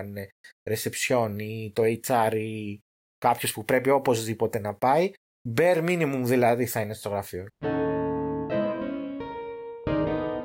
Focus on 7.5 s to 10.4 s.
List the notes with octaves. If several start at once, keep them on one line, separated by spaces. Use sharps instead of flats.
D#2 A2 C#4 D#4 A4 F#5
G#3 B3 E4 C5 D#5 E5
C#4
A#4
D#3 D#4 G#4 A#4 C5 D5
B3 D#4 A4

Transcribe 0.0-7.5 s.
αν είναι reception ή το HR ή κάποιος που πρέπει οπωσδήποτε να πάει. Bare minimum δηλαδή θα είναι στο γραφείο.